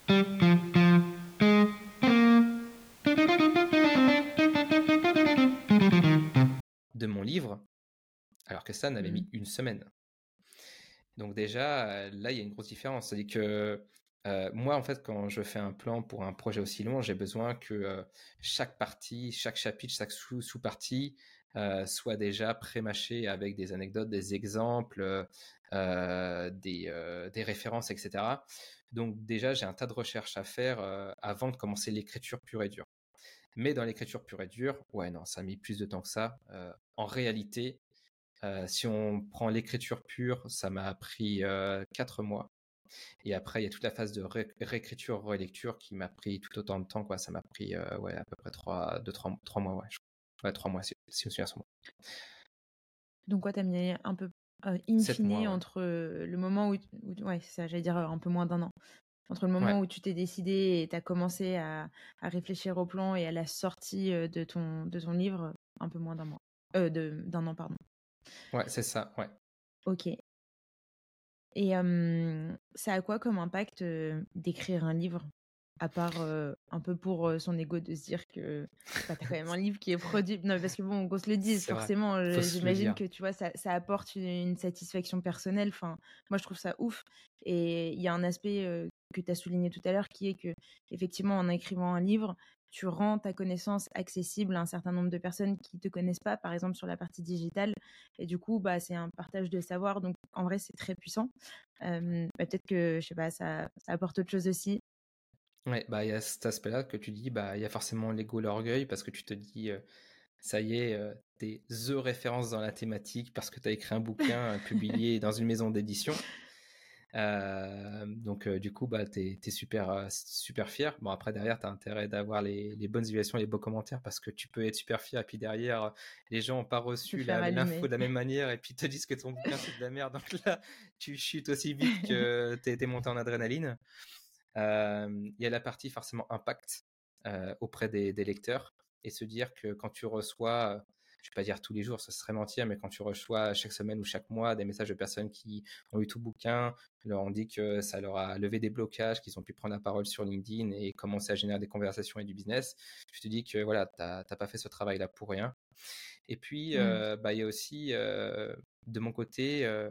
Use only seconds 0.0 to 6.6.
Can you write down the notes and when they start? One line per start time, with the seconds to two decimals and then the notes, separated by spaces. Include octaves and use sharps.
0.10 G3
0.42 F3
0.75 F3
1.41 G#3
2.03 C4
2.07 A#3
3.06 D4
3.18 D#4
3.29 F4
3.40 D#4
3.56 F4
3.73 D#4
3.84 D4
3.95 C4
4.08 D4
4.39 D#4
4.55 D4
4.71 D#4
4.89 D#4
5.04 F4
5.16 D#4
5.26 D4
5.38 C4
5.70 G#3
5.81 G3
5.92 F3
6.04 D#3
6.36 C3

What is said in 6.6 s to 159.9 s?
de mon livre, alors que Stan avait mis mmh. une semaine. Donc déjà, là, il y a une grosse différence. C'est-à-dire que euh, moi, en fait, quand je fais un plan pour un projet aussi long, j'ai besoin que euh, chaque partie, chaque chapitre, chaque sous-partie euh, soit déjà pré-mâché avec des anecdotes, des exemples, des, des, références, etc. Donc déjà, j'ai un tas de recherches à faire avant de commencer l'écriture pure et dure. Mais dans l'écriture pure et dure, ouais, non, ça a mis plus de temps que ça. en réalité, si on prend l'écriture pure, ça m'a pris quatre mois. Et après, il y a toute la phase de réécriture, relecture qui m'a pris tout autant de temps. Quoi. Ça m'a pris à peu près 3, 2, 3, 3 mois. Ouais, ouais 3 mois, si, si je me souviens Donc, quoi, tu as mis un peu euh, in entre le moment où. ouais, c'est ça, j'allais dire un peu moins d'un an. Entre le moment où tu t'es décidé et tu as commencé à, à, réfléchir au plan et à la sortie de ton, de ton livre, un peu moins d'un mois. Euh, d'un an, pardon. Ouais, c'est ça, ouais. Ok. Et ça a quoi comme impact d'écrire un livre? À part un peu pour son ego de se dire que bah, t'as quand même un livre qui est produit. Non, parce que bon, qu'on se le dise, forcément, j'imagine que tu vois, ça, ça apporte une, satisfaction personnelle. Enfin, moi, je trouve ça ouf. Et il y a un aspect que tu as souligné tout à l'heure qui est que, effectivement, en écrivant un livre, tu rends ta connaissance accessible à un certain nombre de personnes qui ne te connaissent pas, par exemple sur la partie digitale. Et du coup, bah, c'est un partage de savoir. Donc, en vrai, c'est très puissant. Bah, peut-être que, je sais pas, ça, ça apporte autre chose aussi. Ouais, bah il y a cet aspect-là que tu dis, bah il y a forcément l'ego, l'orgueil, parce que tu te dis, ça y est, euh, t'es the référence dans la thématique parce que tu as écrit un bouquin euh, publié dans une maison d'édition. Euh, donc du coup, bah t'es es super super fier. Bon après derrière, t'as intérêt d'avoir les, les, bonnes évaluations, les beaux commentaires parce que tu peux être super fier et puis derrière, les gens n'ont pas reçu l'info de la même manière et puis te disent que ton bouquin c'est de la merde. Donc là, tu chutes aussi vite que t'es monté en adrénaline. Il y a la partie forcément impact auprès des, lecteurs et se dire que quand tu reçois, je vais pas dire tous les jours, ce serait mentir, mais quand tu reçois chaque semaine ou chaque mois des messages de personnes qui ont eu tout bouquin, leur ont dit que ça leur a levé des blocages, qu'ils ont pu prendre la parole sur LinkedIn et commencer à générer des conversations et du business, tu te dis que voilà, tu n'as pas fait ce travail-là pour rien. Et puis, mmh. bah, il y a aussi, de mon côté,